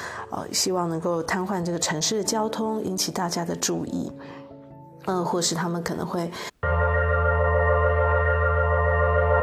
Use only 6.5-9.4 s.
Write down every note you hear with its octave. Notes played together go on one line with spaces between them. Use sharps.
E2 A4 C5 D5 F5 A#5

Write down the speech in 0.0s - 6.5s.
呃，希望能够瘫痪这个城市的交通，引起大家的注意。呃，或是他们可能会